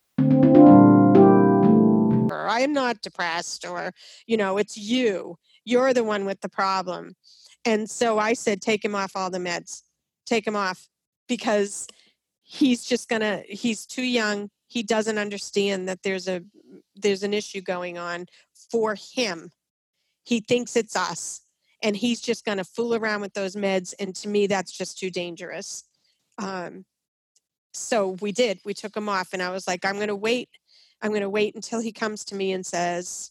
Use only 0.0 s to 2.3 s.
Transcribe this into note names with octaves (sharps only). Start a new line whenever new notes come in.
D3 A3 C4
C4
C4 E4
D4 F4
A#2 G3 A#3
E3 G3 A#3 E4 G4
E3 A3
C3 F3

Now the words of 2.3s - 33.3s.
or i'm not depressed or you know it's you. You're the one with the problem. And so i said take him off all the meds. Take him off because he's just gonna he's too young. He doesn't understand that there's a there's an issue going on for him. He thinks it's us and he's just going to fool around with those meds and to me that's just too dangerous um, so we did we took him off and i was like i'm going to wait i'm going to wait until he comes to me and says